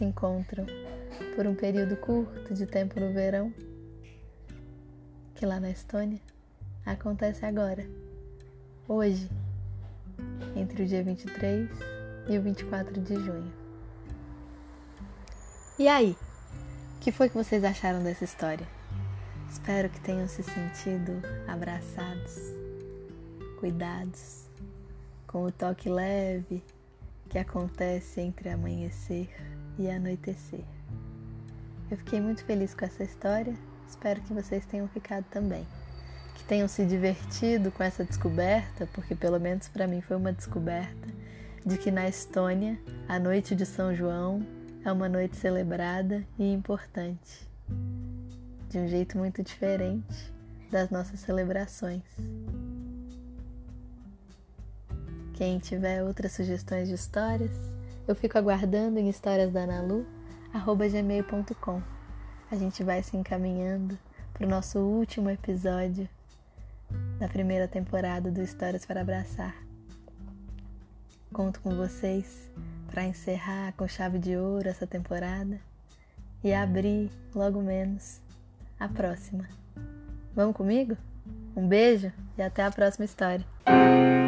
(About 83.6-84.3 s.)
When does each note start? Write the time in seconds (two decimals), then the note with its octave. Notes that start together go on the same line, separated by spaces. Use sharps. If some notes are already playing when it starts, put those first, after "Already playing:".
83.67 C3 F3 G#3 C4 F#5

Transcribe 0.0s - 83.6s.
encontram por um período curto de tempo no verão que lá na Estônia acontece agora, hoje, entre o dia 23 e o 24 de junho. E aí? Que foi que vocês acharam dessa história? Espero que tenham se sentido abraçados, cuidados, com o toque leve que acontece entre amanhecer e anoitecer. Eu fiquei muito feliz com essa história, espero que vocês tenham ficado também. Que tenham se divertido com essa descoberta, porque pelo menos para mim foi uma descoberta de que na Estônia, a noite de São João é uma noite celebrada e importante, de um jeito muito diferente das nossas celebrações. Quem tiver outras sugestões de histórias, eu fico aguardando em historiasdanalu@gmail.com. A gente vai se encaminhando para o nosso último episódio da primeira temporada do Histórias para Abraçar. Conto com vocês para encerrar com chave de ouro essa temporada e abrir logo menos a próxima. Vamos comigo? Um beijo e até a próxima história.